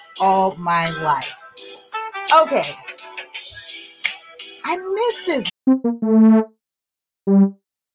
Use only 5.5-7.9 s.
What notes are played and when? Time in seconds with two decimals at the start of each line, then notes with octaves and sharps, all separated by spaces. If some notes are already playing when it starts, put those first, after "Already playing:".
5.67 C4
5.84 A#3
6.02 A3
7.27 G3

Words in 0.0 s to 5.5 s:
all my life? Okay. I miss this.